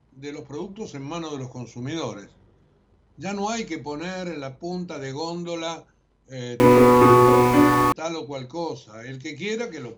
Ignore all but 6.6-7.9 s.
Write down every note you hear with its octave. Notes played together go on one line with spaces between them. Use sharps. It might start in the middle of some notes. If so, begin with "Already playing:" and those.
Already playing: B2 B3 D4
B3
B2
B3
D4